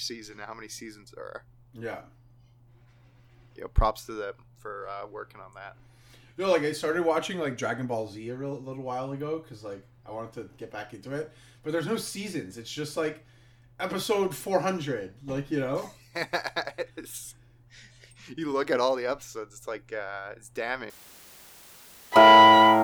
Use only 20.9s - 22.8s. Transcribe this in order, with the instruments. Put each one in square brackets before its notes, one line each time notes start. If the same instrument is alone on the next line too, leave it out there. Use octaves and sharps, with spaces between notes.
[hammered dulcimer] A2 A#4 F5 [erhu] B5